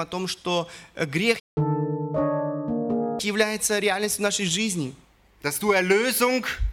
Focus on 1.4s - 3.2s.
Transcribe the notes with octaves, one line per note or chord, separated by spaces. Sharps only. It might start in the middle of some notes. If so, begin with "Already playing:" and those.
D3 D#3 A4
D4 C#5 D#5
A#3
A#3 G#4